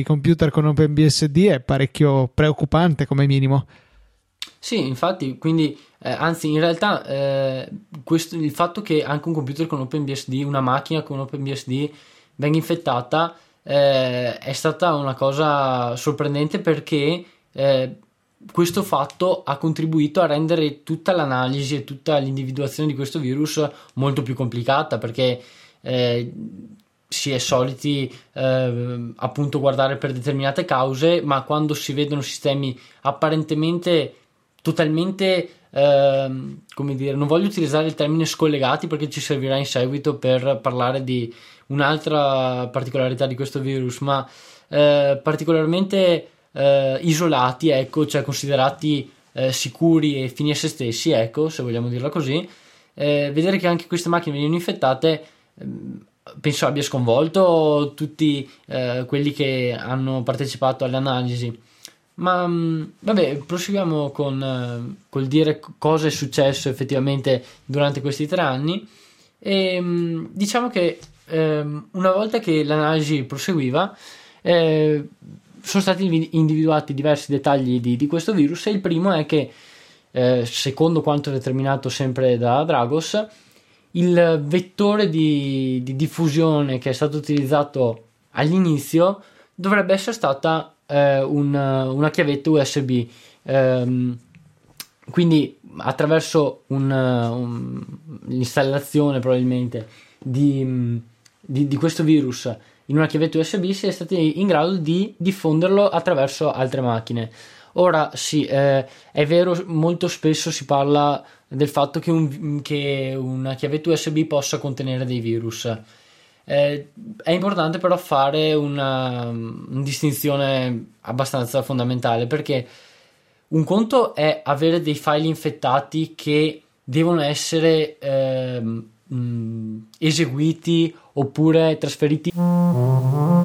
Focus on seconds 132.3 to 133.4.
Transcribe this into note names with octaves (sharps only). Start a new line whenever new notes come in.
F3
B2
C3
C3
D3
F3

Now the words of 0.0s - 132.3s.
computer con OpenBSD è parecchio preoccupante come minimo. Sì, infatti, quindi, eh, anzi, in realtà, eh, questo, il fatto che anche un computer con OpenBSD, una macchina con OpenBSD venga infettata, eh, è stata una cosa sorprendente perché eh, questo fatto ha contribuito a rendere tutta l'analisi e tutta l'individuazione di questo virus molto più complicata perché eh, si è soliti eh, appunto guardare per determinate cause, ma quando si vedono sistemi apparentemente totalmente ehm, come dire, non voglio utilizzare il termine scollegati perché ci servirà in seguito per parlare di un'altra particolarità di questo virus, ma eh, particolarmente eh, isolati, ecco, cioè considerati eh, sicuri e fini a se stessi, ecco, se vogliamo dirla così, eh, vedere che anche queste macchine venivano infettate ehm, penso abbia sconvolto tutti eh, quelli che hanno partecipato alle analisi. Ma mh, vabbè, proseguiamo con eh, col dire cosa è successo effettivamente durante questi tre anni. E mh, diciamo che ehm, una volta che l'analisi proseguiva, eh, sono stati individuati diversi dettagli di, di questo virus. E il primo è che, eh, secondo quanto determinato sempre da Dragos, il vettore di, di diffusione che è stato utilizzato all'inizio dovrebbe essere stata eh, un- una chiavetta USB. Ehm, quindi attraverso un- un- l'installazione probabilmente di, di- di questo virus in una chiavetta USB si è stati in grado di diffonderlo attraverso altre macchine. Ora sì, eh, è vero, molto spesso si parla del fatto che, un- che una chiavetta USB possa contenere dei virus. Eh, è importante però fare una, una distinzione abbastanza fondamentale perché un conto è avere dei file infettati che devono essere ehm, mh, eseguiti oppure trasferiti